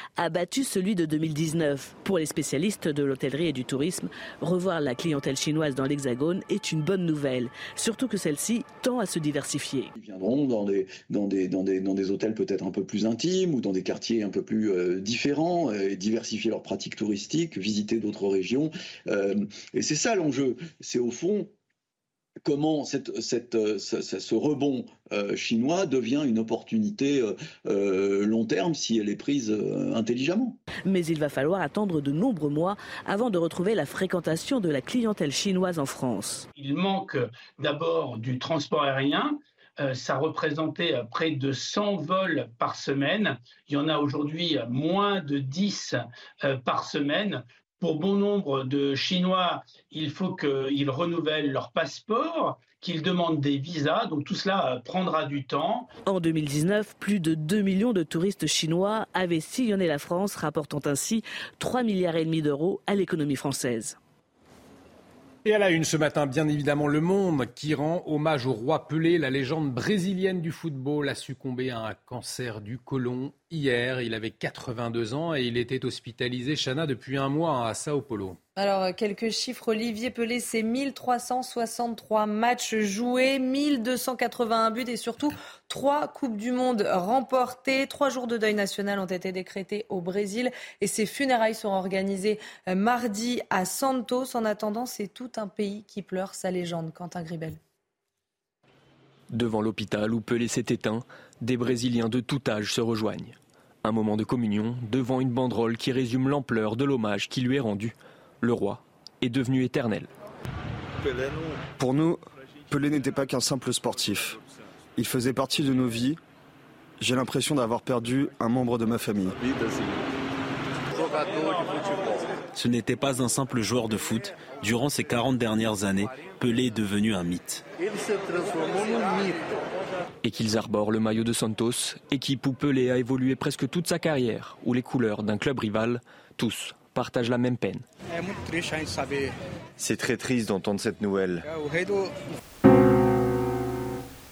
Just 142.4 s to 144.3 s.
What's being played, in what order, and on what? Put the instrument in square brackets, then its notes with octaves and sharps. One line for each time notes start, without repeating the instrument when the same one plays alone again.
[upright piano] C#2 B2 C4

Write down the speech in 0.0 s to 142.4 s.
a battu celui de 2019. Pour les spécialistes de l'hôtellerie et du tourisme, revoir la clientèle chinoise dans l'Hexagone est une bonne nouvelle, surtout que celle-ci tend à se diversifier. Ils viendront dans des, dans des, dans hôtels peut-être un peu plus intimes ou dans des quartiers un peu plus euh, différents, euh, et diversifier leurs pratiques touristiques, visiter d'autres régions. Euh, et c'est ça l'enjeu. C'est au fond comment cette, cette, euh, ce, rebond euh, chinois devient une opportunité euh, long terme si elle est prise intelligemment. Mais il va falloir attendre de nombreux mois avant de retrouver la fréquentation de la clientèle chinoise en France. Il manque d'abord du transport aérien. ça représentait près de 100 vols par semaine. Il y en a aujourd'hui moins de 10 par semaine. Pour bon nombre de Chinois, il faut qu'ils renouvellent leur passeport, qu'ils demandent des visas. Donc tout cela prendra du temps. En 2019, plus de 2 millions de touristes chinois avaient sillonné la France, rapportant ainsi 3 milliards et demi d'euros à l'économie française. Et à la une ce matin, bien évidemment, Le Monde qui rend hommage au roi Pelé, la légende brésilienne du football, a succombé à un cancer du côlon hier. Il avait 82 ans et il était hospitalisé, Chana, depuis un mois à Sao Paulo. Alors, quelques chiffres. Olivier Pelé, c'est 1363 matchs joués, 1281 buts et surtout trois Coupes du Monde remportées. Trois jours de deuil national ont été décrétés au Brésil et ces funérailles seront organisées euh, mardi à Santos. En attendant, c'est tout un pays qui pleure sa légende. Quentin Gribel. Devant l'hôpital où Pelé s'est éteint, des Brésiliens de tout âge se rejoignent. Un moment de communion devant une banderole qui résume l'ampleur de l'hommage qui lui est rendu le roi est devenu éternel. Pour nous, Pelé n'était pas qu'un simple sportif. Il faisait partie de nos vies. J'ai l'impression d'avoir perdu un membre de ma famille. Ce n'était pas un simple joueur de foot. Durant ces 40 dernières années, Pelé est devenu un mythe. Et qu'ils arborent le maillot de Santos, équipe où Pelé a évolué presque toute sa carrière, où les couleurs d'un club rival, tous partagent la même peine. C'est très triste d'entendre cette nouvelle.